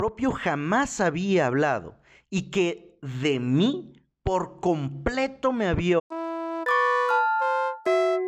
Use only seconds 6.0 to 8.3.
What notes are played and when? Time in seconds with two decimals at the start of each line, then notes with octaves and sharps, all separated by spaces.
6.11 E4
6.66 B4 C#6 D6 A6
7.09 A5 F6
7.41 C5
7.86 F#4 E5